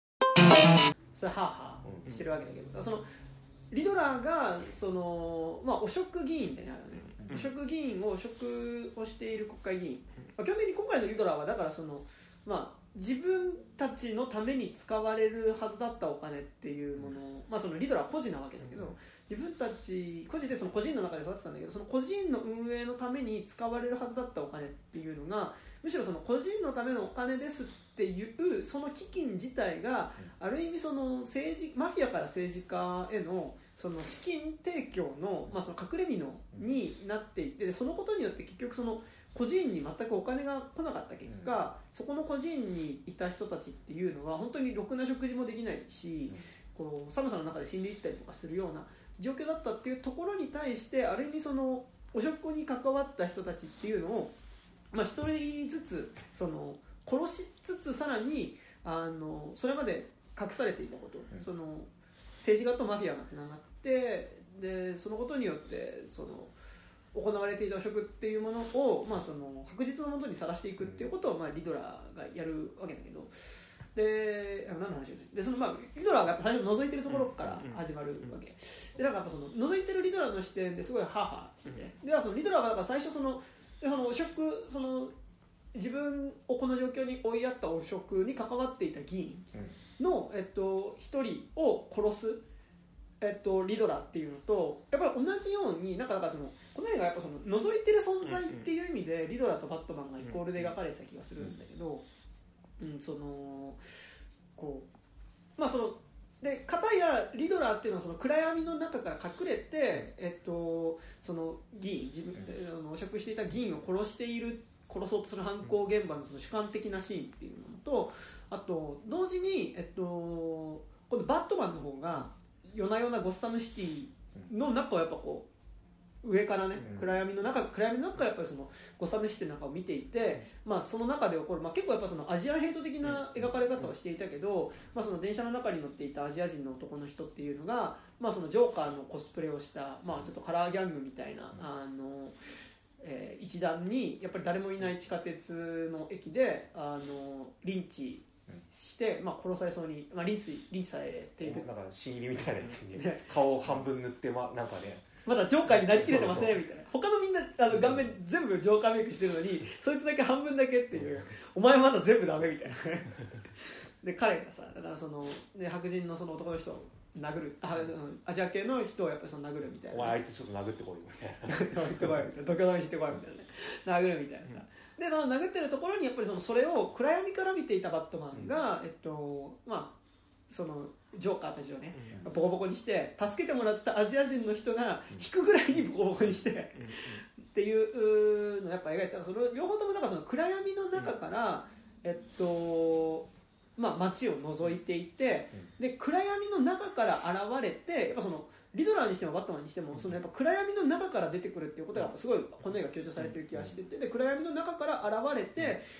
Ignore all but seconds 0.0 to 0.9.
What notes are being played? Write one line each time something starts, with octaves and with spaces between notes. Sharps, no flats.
C5
D2 F3
D#3 E4 C#5 D#5
E3
D3 B5